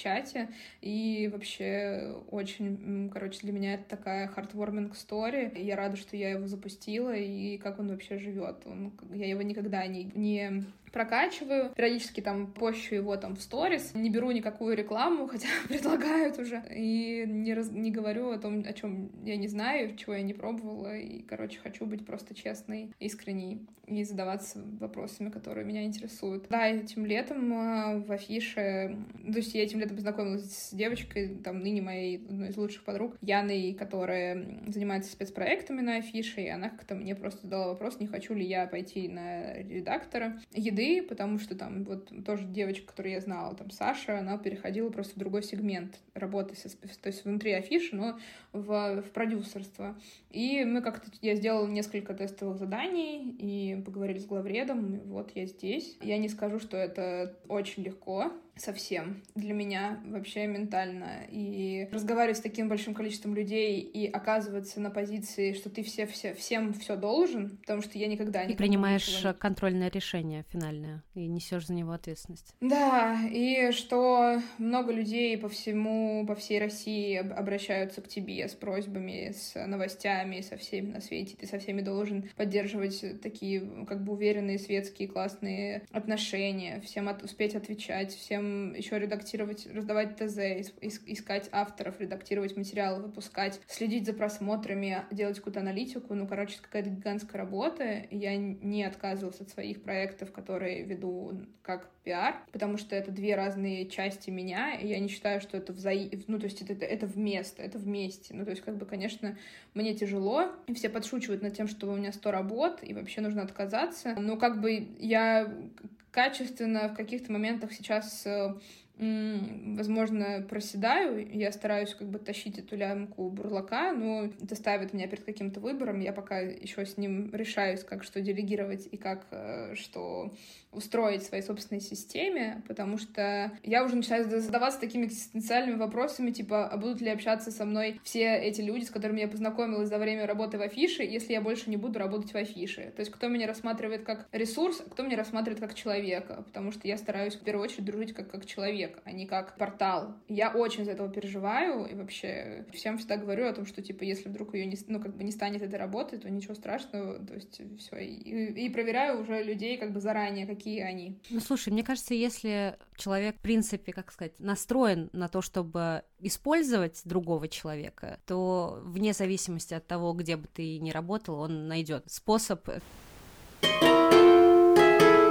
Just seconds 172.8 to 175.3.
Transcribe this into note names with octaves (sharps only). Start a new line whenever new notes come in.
D#5 C6 C#6
E4 A#4 A#5
F4 A4 G5 A5
G#4 E5
E4 G#4 A4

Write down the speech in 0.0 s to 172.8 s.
чате, и вообще очень, короче, для меня это такая heartwarming story, я рада, что я его запустила, и как он вообще живет. Он, я его никогда не, не прокачиваю, периодически там пощу его там в сторис, не беру никакую рекламу, хотя предлагают уже, и не, раз, не говорю о том, о чем я не знаю, чего я не пробовала, и, короче, хочу быть просто честной, искренней и задаваться вопросами, которые меня интересуют. Да, этим летом э, в афише, то есть я этим летом познакомилась с девочкой, там, ныне моей одной из лучших подруг, Яной, которая занимается спецпроектами на афише, и она как-то мне просто задала вопрос, не хочу ли я пойти на редактора еды потому что там вот тоже девочка, которую я знала, там Саша, она переходила просто в другой сегмент работы, со, то есть внутри афиши, но в, в продюсерство. И мы как-то, я сделала несколько тестовых заданий и поговорили с главредом, вот я здесь. Я не скажу, что это очень легко, совсем для меня вообще ментально. И разговаривать с таким большим количеством людей и оказываться на позиции, что ты все, все, всем все должен, потому что я никогда не... И принимаешь не... контрольное решение финальное, и несешь за него ответственность. Да, и что много людей по всему, по всей России обращаются к тебе с просьбами, с новостями, со всеми на свете. Ты со всеми должен поддерживать такие как бы уверенные, светские, классные отношения, всем от, успеть отвечать, всем всем еще редактировать, раздавать ТЗ, искать авторов, редактировать материалы, выпускать, следить за просмотрами, делать какую-то аналитику. Ну, короче, какая-то гигантская работа. Я не отказывалась от своих проектов, которые веду как пиар, потому что это две разные части меня, и я не считаю, что это вза... ну, то есть это, это вместо, это вместе. Ну, то есть, как бы, конечно, мне тяжело, и все подшучивают над тем, что у меня 100 работ, и вообще нужно отказаться. Но как бы я качественно в каких-то моментах сейчас So возможно, проседаю, я стараюсь как бы тащить эту лямку бурлака, но это ставит меня перед каким-то выбором, я пока еще с ним решаюсь, как что делегировать и как э, что устроить в своей собственной системе, потому что я уже начинаю задаваться такими экзистенциальными вопросами, типа, а будут ли общаться со мной все эти люди, с которыми я познакомилась за время работы в афише, если я больше не буду работать в афише? То есть кто меня рассматривает как ресурс, а кто меня рассматривает как человека, потому что я стараюсь в первую очередь дружить как, как человек, человек, а не как портал. Я очень за этого переживаю, и вообще всем всегда говорю о том, что, типа, если вдруг ее не, ну, как бы не станет этой работы, то ничего страшного, то есть все. И, и проверяю уже людей как бы заранее, какие они. Ну, слушай, мне кажется, если человек, в принципе, как сказать, настроен на то, чтобы использовать другого человека, то вне зависимости от того, где бы ты ни работал, он найдет способ